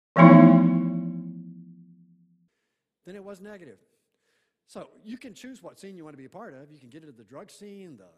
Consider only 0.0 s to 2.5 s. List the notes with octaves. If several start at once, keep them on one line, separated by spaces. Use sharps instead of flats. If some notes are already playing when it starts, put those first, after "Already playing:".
E3 F3 A3 B3 D#4 E4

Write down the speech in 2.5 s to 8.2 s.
than it was negative. So you can choose what scene you want to be a part of. You can get into the drug scene, the,